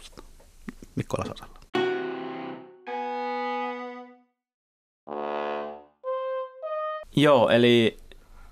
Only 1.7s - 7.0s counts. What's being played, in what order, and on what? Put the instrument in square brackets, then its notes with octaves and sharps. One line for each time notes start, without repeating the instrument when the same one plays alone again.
[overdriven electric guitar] C3 E3 [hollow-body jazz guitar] F#4
[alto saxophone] B3 [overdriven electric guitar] G#5
[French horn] D2
C5
D#5